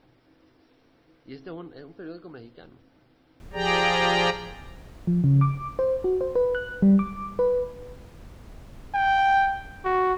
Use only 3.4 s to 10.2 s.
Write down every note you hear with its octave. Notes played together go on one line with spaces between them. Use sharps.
F3 G4 G#4 D5 G5 A#5
F3
C#3
D6
C5
F#4
C5
B4
F#6
G3
D6
B4
G5
F#4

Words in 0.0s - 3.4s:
Y este es un, periódico mexicano.